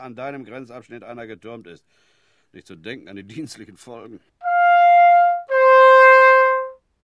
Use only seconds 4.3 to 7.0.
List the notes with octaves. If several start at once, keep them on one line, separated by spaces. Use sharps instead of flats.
F5
C5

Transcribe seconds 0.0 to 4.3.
an deinem Grenzabschnitt einer getürmt ist. Nicht zu denken an die dienstlichen Folgen.